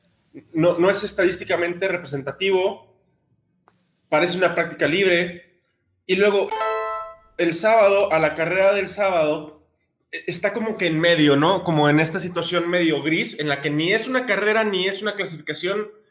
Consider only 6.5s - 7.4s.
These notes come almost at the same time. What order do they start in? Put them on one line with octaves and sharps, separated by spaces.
A4 C5 E5